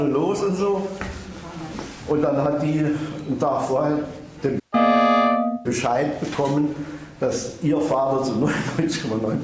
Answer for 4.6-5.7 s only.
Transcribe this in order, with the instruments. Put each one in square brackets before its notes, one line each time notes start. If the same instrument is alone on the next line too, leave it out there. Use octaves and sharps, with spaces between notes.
[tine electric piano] A#3 B3 [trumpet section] G#4 D5 [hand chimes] D#5 F5 D#6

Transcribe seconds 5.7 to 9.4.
Bescheid bekommen, dass ihr Vater zu 99,9